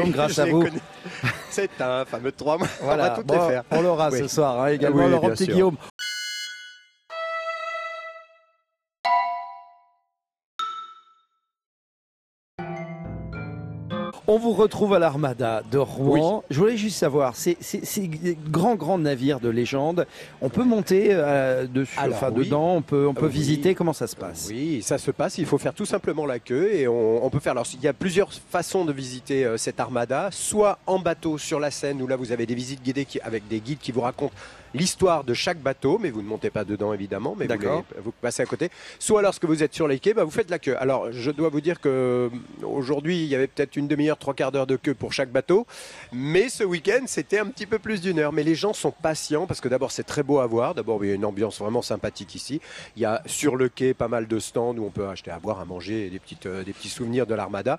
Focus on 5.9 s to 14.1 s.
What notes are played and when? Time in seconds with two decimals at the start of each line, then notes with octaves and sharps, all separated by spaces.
5.99 F#6 G#6 C7
7.10 E5
9.05 F5 G5 B5
10.59 E6
12.59 E3 F3 G5 F#6
12.73 E5 C7
13.04 B1 G#2
13.33 E2 A2 D3 F6 D7
13.90 F3 G#3 C5 D5 D#6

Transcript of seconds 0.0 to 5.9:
Eh oui, grâce à vous. C'est un fameux 3 mois. Voilà, on va toutes bon, les faire. on l'aura Oui. ce soir hein, également. Oui, Laurent bien sûr. Petit-Guillaume,